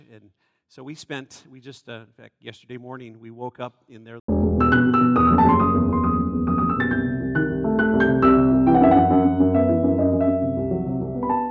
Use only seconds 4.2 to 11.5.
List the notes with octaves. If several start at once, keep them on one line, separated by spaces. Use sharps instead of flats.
E1
E1
B2 E6
B2 F#6
B2
E6
B2
E2 D#6
F#1 E6
A5
F#1 C6
F#1 D#6
E2
E2 C6
F#1 D#6
F#1
E2
F#1 D#6
F#1 D#6
E6
B2 A6
C2 G6
C3
C2
D#3 F#6
C2
A3
A3 F#6
C2
G6
C3
C2 E6
C3
C2
E3 G5
F#5
F#2 E5
F#2 F#5
F#2
F#2
F#2
B3 E5
E3
F#2
F#2 D#5
F#2
E5
F#2
C3
C2
F#3
C3
C2
B3
B5
A5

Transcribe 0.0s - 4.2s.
And so we spent, we just, uh, in fact, yesterday morning, we woke up in their